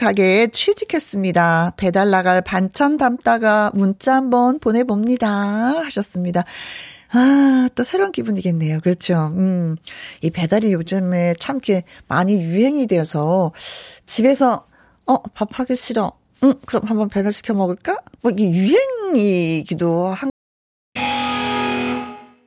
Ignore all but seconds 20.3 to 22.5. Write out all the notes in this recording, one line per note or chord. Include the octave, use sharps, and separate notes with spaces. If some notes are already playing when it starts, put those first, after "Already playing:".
B2 G#4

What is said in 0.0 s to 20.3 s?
가게에 취직했습니다. 배달 나갈 반찬 담다가 문자 한번 보내봅니다. 하셨습니다. 아, 또 새로운 기분이겠네요. 그렇죠. 음, 이 배달이 요즘에 참 이렇게 많이 유행이 되어서 집에서, 어, 밥하기 싫어. 응, 그럼 한번 배달시켜 먹을까? 뭐, 이게 유행이기도 한